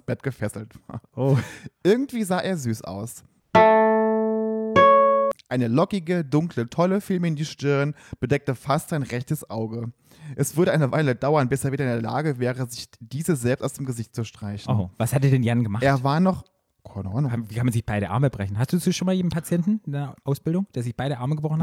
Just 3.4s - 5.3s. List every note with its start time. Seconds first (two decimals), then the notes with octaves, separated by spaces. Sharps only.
3.55 A3
4.76 C#5